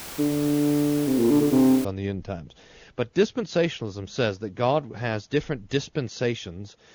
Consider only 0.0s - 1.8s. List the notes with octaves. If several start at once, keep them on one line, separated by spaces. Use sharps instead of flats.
D3
C3
A#2
D3
D3
C3